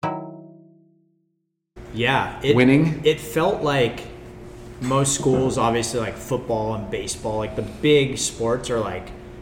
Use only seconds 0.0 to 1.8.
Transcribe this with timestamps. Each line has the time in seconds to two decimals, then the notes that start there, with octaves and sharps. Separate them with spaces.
0.03 D#3 F#3 E4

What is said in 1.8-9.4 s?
Yeah, it, Winning? It felt like most schools, obviously, like football and baseball, like the big sports are like